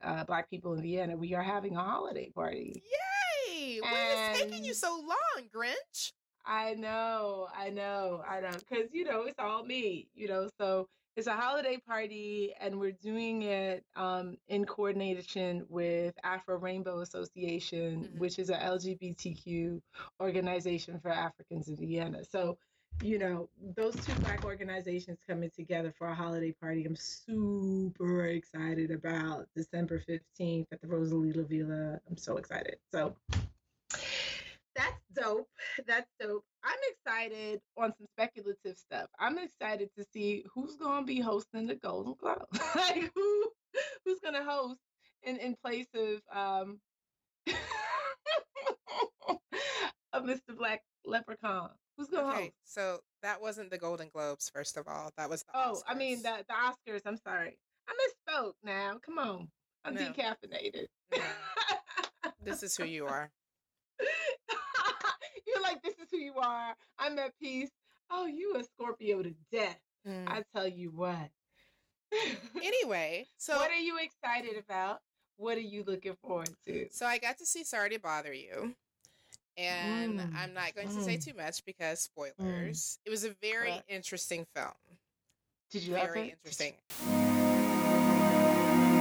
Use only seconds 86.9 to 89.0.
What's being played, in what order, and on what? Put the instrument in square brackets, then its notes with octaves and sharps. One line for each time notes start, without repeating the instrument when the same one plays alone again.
[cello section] G#2 F3 G#3 B3 D#4